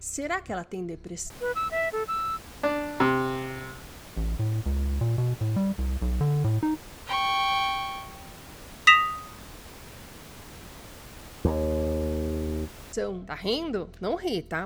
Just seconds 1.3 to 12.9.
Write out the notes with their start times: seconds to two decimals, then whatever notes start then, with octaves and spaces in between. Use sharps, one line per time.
1.41 B4
1.55 E6
1.71 E5
1.93 A4
2.08 E6
2.63 D4
3.00 C3
4.17 A1
4.39 A2
4.66 C#2
5.01 A#2
5.18 B2
5.41 A2
5.56 G3
5.78 C2
6.02 B1
6.21 D3
6.44 A2
6.63 D#4
7.07 G5 C#6
8.87 D#6 A#6 B6 E7 F7
11.45 D#2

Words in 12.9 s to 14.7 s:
Tá rindo? Não ri, tá?